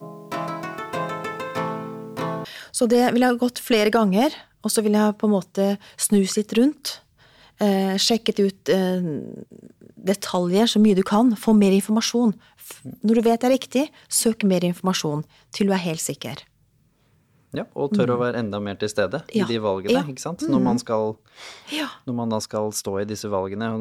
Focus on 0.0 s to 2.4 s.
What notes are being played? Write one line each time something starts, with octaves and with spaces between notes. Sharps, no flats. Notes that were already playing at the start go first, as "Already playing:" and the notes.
Already playing: C#3 E3 G#3
C#3 E3 G#3 E4
E4
F#4
A4
C#3 E3 G#3 C5
A4
A4
C5
C3 E3 A3 A4
C3 E3 A3